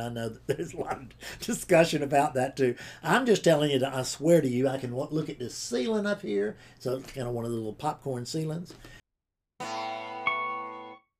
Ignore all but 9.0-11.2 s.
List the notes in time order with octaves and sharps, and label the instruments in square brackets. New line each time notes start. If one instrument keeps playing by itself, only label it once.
[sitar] A2 B3
[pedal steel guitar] C#6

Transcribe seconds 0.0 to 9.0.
I know that there's a lot of discussion about that too. I'm just telling you that I swear to you, I can look at this ceiling up here. So it's kind of one of the little popcorn ceilings.